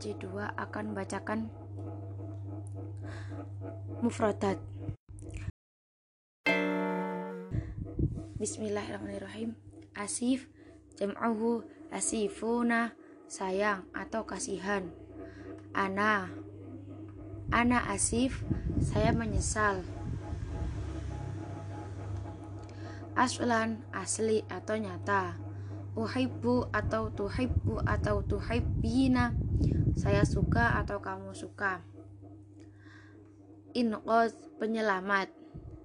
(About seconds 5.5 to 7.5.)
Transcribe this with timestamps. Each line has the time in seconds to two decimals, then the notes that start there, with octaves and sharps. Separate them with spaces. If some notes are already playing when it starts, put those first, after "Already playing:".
6.46 F#3 D4 A#4 C5 E5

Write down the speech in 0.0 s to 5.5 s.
C2 akan membacakan Mufradat.